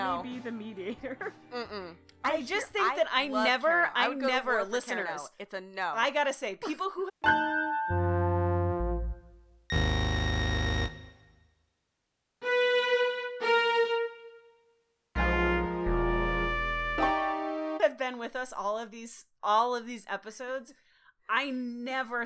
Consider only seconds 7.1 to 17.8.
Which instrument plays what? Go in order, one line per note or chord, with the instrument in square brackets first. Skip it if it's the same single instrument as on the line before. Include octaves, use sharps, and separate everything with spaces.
[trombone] D#4 [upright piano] A5 F#6 G6
[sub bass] F#2 [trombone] F3
[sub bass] A1
[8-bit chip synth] G#1 D#2 A#6
[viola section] B4
A#4
[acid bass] B1 [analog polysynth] F3 G#3 A#4 [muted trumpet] F4
[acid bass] E1 [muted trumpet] D5
[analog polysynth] D#4 G4 [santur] E5 G5 C#6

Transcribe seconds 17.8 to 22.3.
have been with us all of these all of these episodes, I never